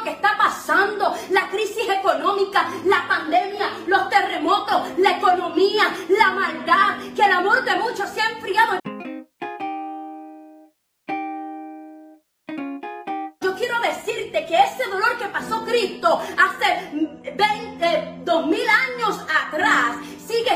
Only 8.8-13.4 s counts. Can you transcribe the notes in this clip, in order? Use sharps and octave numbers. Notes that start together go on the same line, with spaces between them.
G#3 C4
F4
C4 D#4
F4 G#4
D#4 G4
D#4 G4
D#4
C#4 F4
F4 G#4
D#4 G4